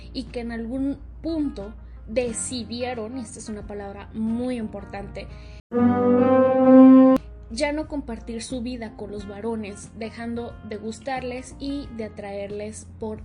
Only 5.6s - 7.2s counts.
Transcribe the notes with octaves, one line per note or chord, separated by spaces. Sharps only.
G2 B3
C4
C4